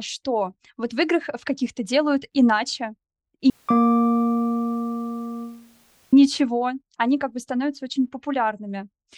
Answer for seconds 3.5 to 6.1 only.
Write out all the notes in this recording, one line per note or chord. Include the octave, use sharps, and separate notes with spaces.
A#3 D6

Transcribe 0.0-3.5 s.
что? Вот в играх в каких-то делают иначе, и